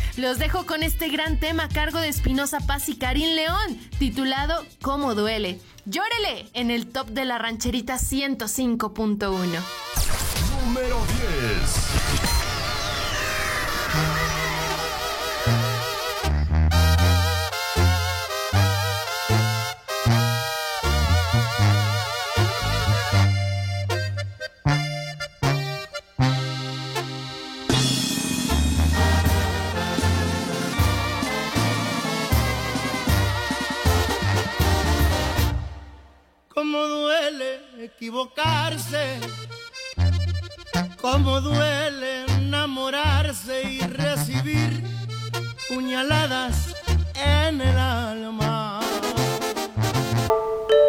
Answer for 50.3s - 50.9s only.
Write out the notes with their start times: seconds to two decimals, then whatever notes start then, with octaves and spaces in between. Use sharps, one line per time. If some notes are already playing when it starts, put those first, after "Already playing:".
Already playing: A4 E5 A5 D6
50.69 A4 D5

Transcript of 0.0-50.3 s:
Los dejo con este gran tema a cargo de Espinosa Paz y Karim León, titulado ¿Cómo duele? Llórele en el top de la rancherita 105.1. Número 10. Cómo duele enamorarse y recibir puñaladas en el alma.